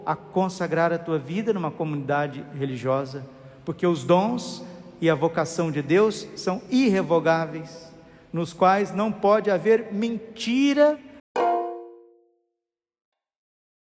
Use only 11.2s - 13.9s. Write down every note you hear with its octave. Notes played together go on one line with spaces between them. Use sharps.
F4 A#4 B4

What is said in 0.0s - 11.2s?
a consagrar a tua vida numa comunidade religiosa, porque os dons e a vocação de Deus são irrevogáveis, nos quais não pode haver mentira,